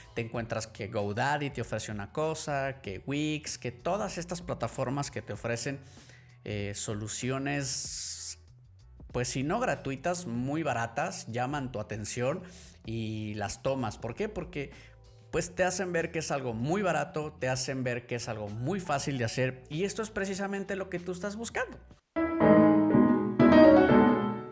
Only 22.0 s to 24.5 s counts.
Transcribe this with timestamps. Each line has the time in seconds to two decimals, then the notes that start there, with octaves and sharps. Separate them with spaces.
22.16 E4
22.40 A2 E3 G#3 D#4
22.90 B2 G#3
23.39 B2 G#3 E4
23.52 D#4
23.65 C#4
23.76 F#4
23.89 B2 G#3 A4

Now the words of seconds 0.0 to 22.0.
te encuentras que GoDaddy te ofrece una cosa, que Wix, que todas estas plataformas que te ofrecen eh, soluciones pues si no gratuitas, muy baratas, llaman tu atención y las tomas. ¿Por qué? Porque pues te hacen ver que es algo muy barato, te hacen ver que es algo muy fácil de hacer y esto es precisamente lo que tú estás buscando.